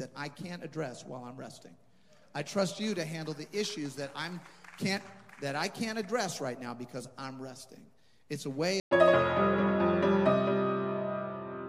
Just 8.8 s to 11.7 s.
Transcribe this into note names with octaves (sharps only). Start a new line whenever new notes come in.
F2 C#5
D#5
C#5
F1
G3
G3
F2
G3
C3 D#5
G3